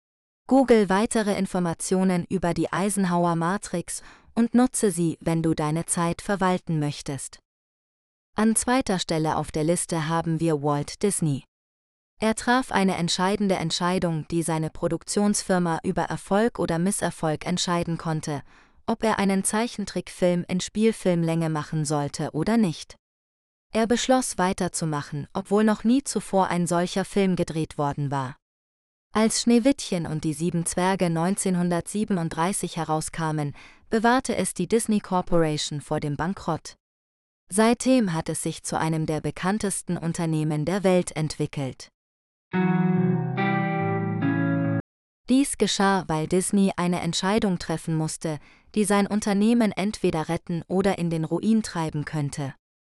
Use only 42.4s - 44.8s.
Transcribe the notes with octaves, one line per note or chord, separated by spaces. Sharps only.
E3 F#3 F#4
C3
E3 G3 G4
A2
C#3 E3 C#4
A2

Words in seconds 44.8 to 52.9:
Dies geschah, weil Disney eine Entscheidung treffen musste, die sein Unternehmen entweder retten oder in den Ruin treiben könnte.